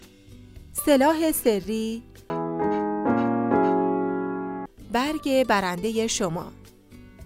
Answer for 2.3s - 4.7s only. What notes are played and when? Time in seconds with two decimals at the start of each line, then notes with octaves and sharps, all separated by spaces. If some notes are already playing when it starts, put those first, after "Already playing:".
Already playing: E3 B3 E4 G#4
2.59 G#3 D#4 G#4
3.05 A#2 A#3 C#4
3.51 F#3 C#4 E4 G#4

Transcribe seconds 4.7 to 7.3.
برگ برنده شما